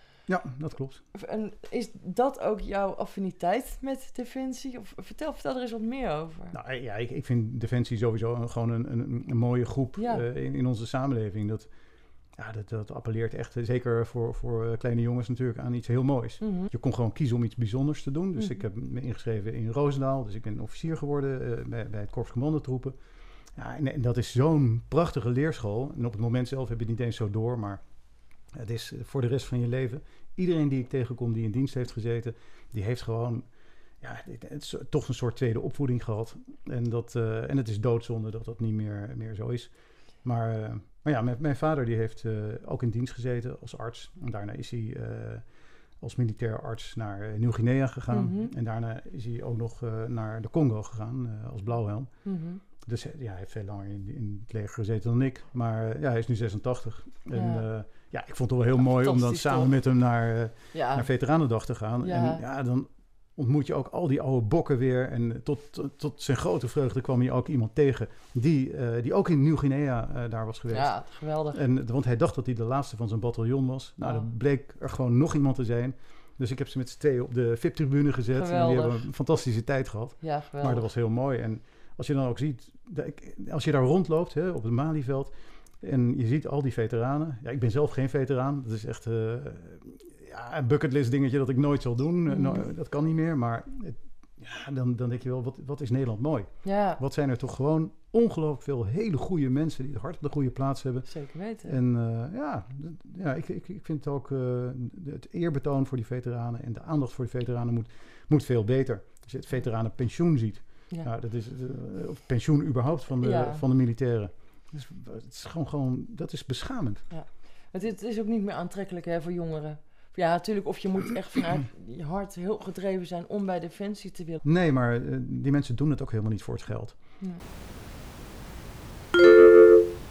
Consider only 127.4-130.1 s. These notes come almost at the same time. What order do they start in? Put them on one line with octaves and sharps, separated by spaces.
F4 C5 A4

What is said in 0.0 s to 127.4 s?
Ja, dat klopt. En is dat ook jouw affiniteit met defensie? Of vertel, vertel er eens wat meer over. Nou ja, ik, ik vind Defensie sowieso gewoon een, een, een mooie groep Ja. eh, in, in onze samenleving. Dat, ja, dat, dat appelleert echt, eh, zeker voor, voor eh, kleine jongens natuurlijk, aan iets heel moois. Mhm. Je kon gewoon kiezen om iets bijzonders te doen. Dus Mhm. ik heb me ingeschreven in Roosendaal. Dus ik ben officier geworden eh, bij, bij het Korps Commandotroepen. Ja, en, en dat is zo'n prachtige leerschool. En op het moment zelf heb je het niet eens zo door, maar het is voor de rest van je leven. Iedereen die ik tegenkom die in dienst heeft gezeten, die heeft gewoon ja, het is toch een soort tweede opvoeding gehad. En, dat, eh, en het is doodzonde dat dat niet meer, meer zo is. Maar, eh, maar ja, mijn, mijn vader die heeft eh, ook in dienst gezeten als arts. En daarna is hij als militair arts naar Nieuw-Guinea gegaan. Mhm. En daarna is hij ook nog naar de Congo gegaan als blauwhelm. Mhm. Dus ja, hij heeft veel langer in, in het leger gezeten dan ik. Maar ja, hij is nu 86. En Ja. Ja, ik vond het wel heel mooi om dan samen toch? met hem naar, eh, Ja, naar Veteranendag te gaan. Ja. En ja, dan ontmoet je ook al die oude bokken weer. En tot, tot, tot zijn grote vreugde kwam hij ook iemand tegen die, eh, die ook in Nieuw-Guinea eh, daar was geweest. ja, geweldig. En, want hij dacht dat hij de laatste van zijn bataljon was. Nou, Oh. er bleek er gewoon nog iemand te zijn. Dus ik heb ze met z'n tweeën op de VIP-tribune gezet. En die hebben een fantastische tijd gehad. Ja, geweldig. Maar dat was heel mooi. En als je dan ook ziet, als je daar rondloopt hè, op het Malieveld... en je ziet al die veteranen. Ja, ik ben zelf geen veteraan. Dat is echt eh, ja, een bucketlist dingetje dat ik nooit zal doen. Mhm. Nou, dat kan niet meer. Maar het- ja, dan, dan denk je wel, wat, wat is Nederland mooi? Ja, Wat zijn er toch gewoon ongelooflijk veel hele goede mensen... die het hart op de goede plaats hebben. zeker weten. En eh, ja, ja ik, ik, ik vind ook eh, het eerbetoon voor die veteranen en de aandacht voor die veteranen moet, moet veel beter. Als je het veteranenpensioen ziet, ja. nou, dat is, of pensioen überhaupt van de, Ja. van de militairen. Is, het is gewoon, gewoon, dat is beschamend. Het, is- het is ook niet meer aantrekkelijk hè, voor jongeren. Ja, natuurlijk, of je moet echt vanuit je hart heel gedreven zijn om bij Defensie te willen. Nee, maar eh, die mensen doen het ook helemaal niet voor het geld. Ja.